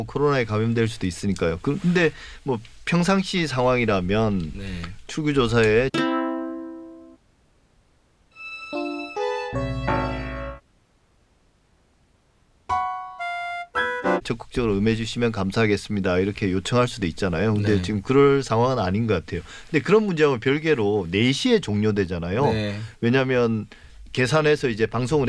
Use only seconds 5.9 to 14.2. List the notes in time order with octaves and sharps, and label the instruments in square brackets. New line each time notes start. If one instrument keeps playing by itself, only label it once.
[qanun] C4 E4
[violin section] E6
[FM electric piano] D4 F4
[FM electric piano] G#4 [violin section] B4 A5
[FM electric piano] A#1 C3 C#5 [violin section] E5
[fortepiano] G#1
[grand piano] F#5 B5 C#6
[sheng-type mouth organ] F5
[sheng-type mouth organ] B4 [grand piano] E6 G6 G#6
[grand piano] F#3 F4 [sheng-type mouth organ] C4 D4 B4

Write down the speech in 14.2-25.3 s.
적극적으로 응해 주시면 감사하겠습니다. 이렇게 요청할 수도 있잖아요. 근데 네. 지금 그럴 상황은 아닌 것 같아요. 근데 그런 문제하고 별개로 4시에 종료되잖아요. 네. 왜냐하면 계산해서 이제 방송을